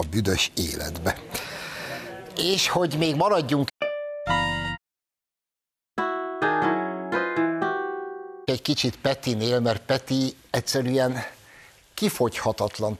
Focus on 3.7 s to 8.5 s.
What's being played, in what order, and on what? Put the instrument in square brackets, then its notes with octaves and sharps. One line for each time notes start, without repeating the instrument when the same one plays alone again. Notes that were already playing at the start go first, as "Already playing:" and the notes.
[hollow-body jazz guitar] D5
[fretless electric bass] F#1 E3 B3 [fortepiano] F5 B5 [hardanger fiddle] A#5
[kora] E4 F#4
D#3 D4 D#4 G#4
F#3 C#4 E4
F4 B4 C5 D#5
E3
F#4 G4